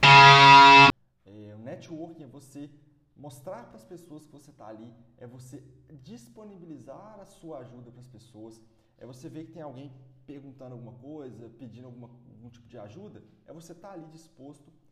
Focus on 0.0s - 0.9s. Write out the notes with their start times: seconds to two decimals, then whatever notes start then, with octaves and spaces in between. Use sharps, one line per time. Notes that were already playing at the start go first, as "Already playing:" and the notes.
0.03 C#3